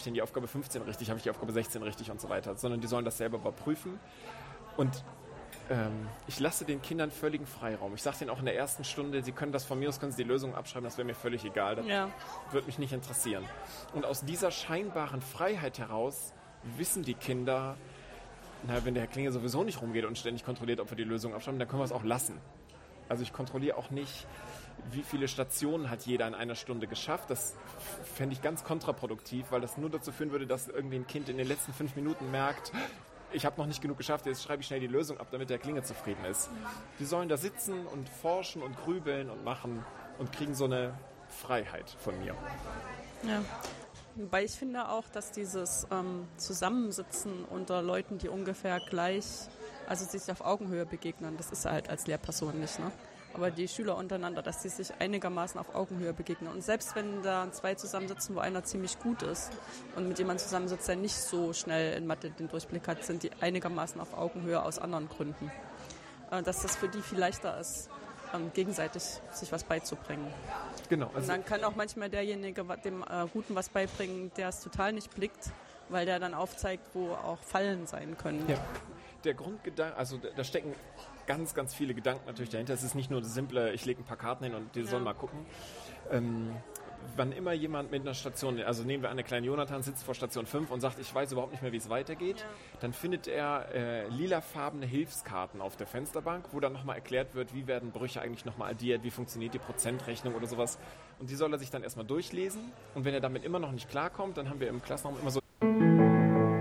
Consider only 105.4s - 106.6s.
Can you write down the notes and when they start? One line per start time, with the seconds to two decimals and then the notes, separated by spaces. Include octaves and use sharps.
105.61 A3
105.80 E3
105.99 A2
106.17 E3
106.35 A2